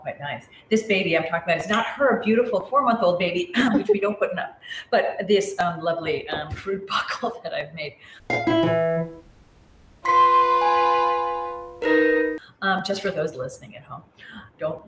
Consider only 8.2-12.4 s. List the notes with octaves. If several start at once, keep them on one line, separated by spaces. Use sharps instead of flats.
F5
E4
E3
F4 B4 C6 B6 C7
G#5
D#4 A#4 B4 A#6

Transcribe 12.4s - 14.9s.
Um, just for those listening at home, don't